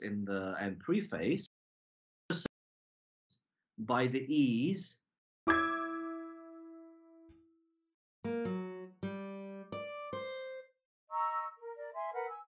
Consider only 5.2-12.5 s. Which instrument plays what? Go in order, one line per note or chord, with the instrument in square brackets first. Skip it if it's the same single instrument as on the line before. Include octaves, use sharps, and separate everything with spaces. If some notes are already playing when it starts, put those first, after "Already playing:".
[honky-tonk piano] E4 D6 E6 G#6
[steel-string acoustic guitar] A#3
F#3
G3
D5
C5
[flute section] D#5 A#5 C#6 E6
A#4
A#4 D5
E5 G#5 C6
A#4 B4 F#5
G#5 E6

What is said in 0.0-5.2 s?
in the um, preface by the ease